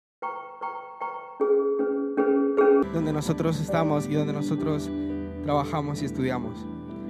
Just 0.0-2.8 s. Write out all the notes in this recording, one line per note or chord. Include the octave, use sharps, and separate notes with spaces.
B4 G5 A#5 C#6
B4 G5 A#5 C#6
B4 G5 A#5 C#6
C#4 G#4 B4
C#4 G#4 B4
C#4 G#4 B4
C#4 G#4 B4